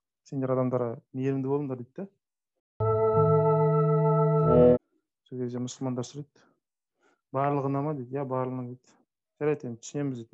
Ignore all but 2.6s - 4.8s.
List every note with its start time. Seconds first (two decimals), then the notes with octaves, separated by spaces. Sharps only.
2.80 A2 A4 E5
3.17 D#3
4.41 E2 B2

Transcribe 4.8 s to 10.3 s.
сол кезде мұсылмандар сұрайды. Барлығына ма? дейді. Иә барлығына дейді. жарайды енді түсінеміз дейді.